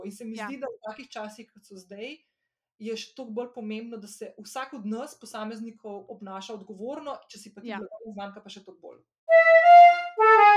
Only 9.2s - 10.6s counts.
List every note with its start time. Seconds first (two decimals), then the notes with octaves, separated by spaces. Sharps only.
9.28 E5
9.61 F5
10.18 A4
10.36 G#4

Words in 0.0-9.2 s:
In se mi Ja. zdi, da v takih časih, kot so zdaj, je še toliko bolj pomembno, da se vsak od nas, posameznikov, obnaša odgovorno, če si pa ti Ja. blagovna znamka, pa še toliko bolj.